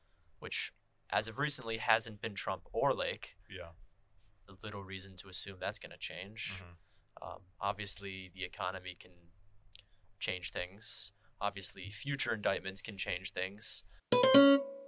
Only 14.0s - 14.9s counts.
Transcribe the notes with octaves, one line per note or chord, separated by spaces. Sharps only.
B4
C5
C#4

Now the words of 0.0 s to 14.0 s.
which as of recently hasn't been Trump or Lake. yeah. Little reason to assume that's going to change. Mhm. Um, obviously, the economy can change things. Obviously, future indictments can change things,